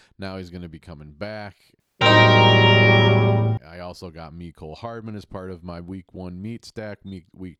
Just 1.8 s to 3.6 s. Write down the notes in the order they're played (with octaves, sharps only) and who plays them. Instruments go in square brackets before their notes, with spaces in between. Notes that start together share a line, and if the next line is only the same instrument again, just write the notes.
[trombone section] E2 F#3 G3 [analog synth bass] A2 [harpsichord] C4 D#4 [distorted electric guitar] A#4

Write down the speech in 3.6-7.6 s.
I also got Cole Hardman as part of my week one meat stack, meet, week